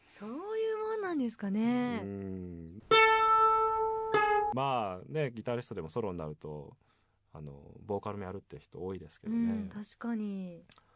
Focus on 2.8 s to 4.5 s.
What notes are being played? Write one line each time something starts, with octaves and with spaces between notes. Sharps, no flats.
A4
G#4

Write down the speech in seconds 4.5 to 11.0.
まあねギタリストでもソロになるとあのボーカルもやるって人多いですけうどね、ん、確かに。